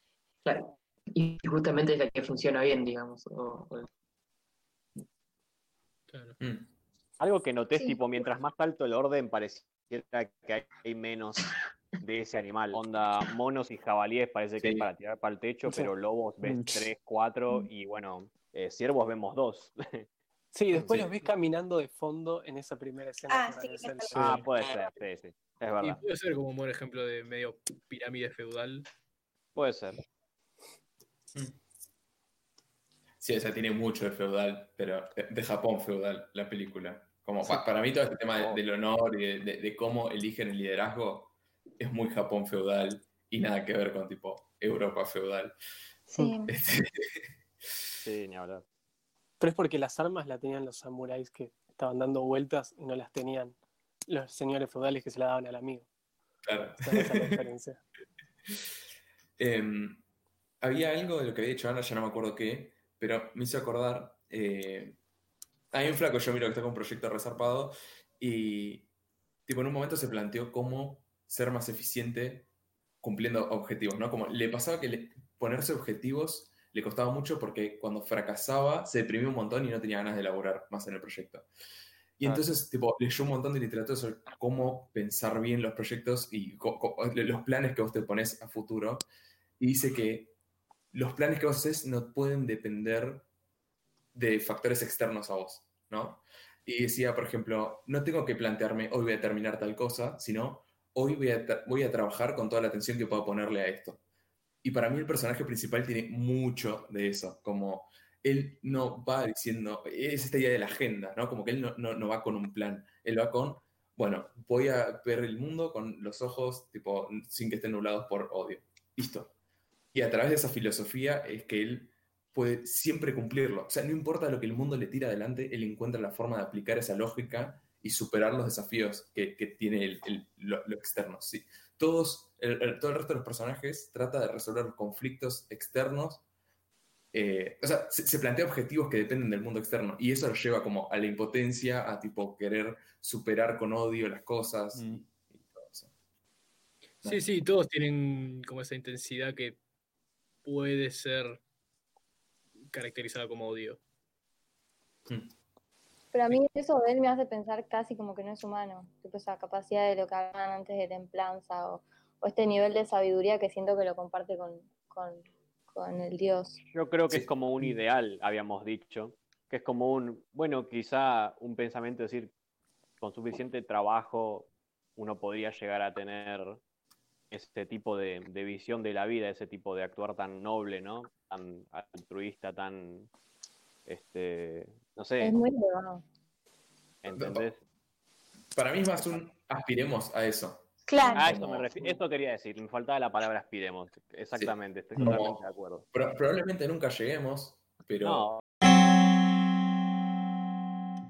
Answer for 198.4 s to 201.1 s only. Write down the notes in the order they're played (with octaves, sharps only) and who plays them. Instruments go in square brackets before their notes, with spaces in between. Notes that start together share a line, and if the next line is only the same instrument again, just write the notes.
[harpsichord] F#3 C4 C#5